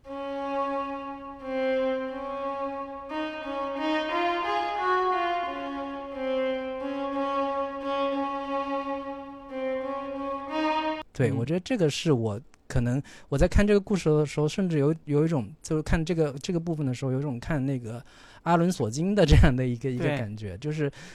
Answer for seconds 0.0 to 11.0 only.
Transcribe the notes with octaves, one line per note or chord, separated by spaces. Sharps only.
C#4
C4
C#4
D#4
C#4
D#4
F4
G#4
F#4
F4
C#4
C4
C#4
C#4
C#4
C#4
C4
C#4
C#4
D#4